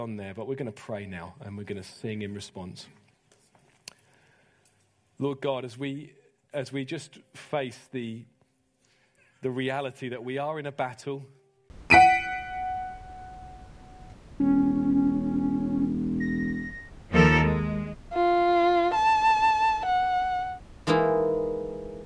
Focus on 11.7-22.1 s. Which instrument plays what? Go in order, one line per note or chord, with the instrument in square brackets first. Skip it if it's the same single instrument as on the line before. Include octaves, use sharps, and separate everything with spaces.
[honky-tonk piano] F#5 B6 D7 D#7
[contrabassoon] E1 [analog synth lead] C#4
[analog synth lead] A#6
[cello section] D#2 F3 A4 A#4
G#3
[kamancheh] F4
A5
F#5
[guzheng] E3 G#3 A#3 D#4 E4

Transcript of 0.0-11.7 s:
on there, but we're going to pray now and we're going to sing in response. Lord God, as we, as we just face the, the reality that we are in a battle,